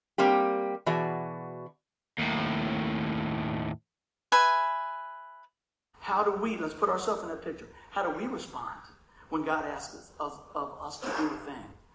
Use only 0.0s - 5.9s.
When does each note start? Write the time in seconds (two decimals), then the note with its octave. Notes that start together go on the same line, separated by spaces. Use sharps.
0.18 G3 A#3 C4 G4
0.86 B2 E3 F#4 G#4 D5
2.19 D#2 A2
4.32 B4 E5 G#5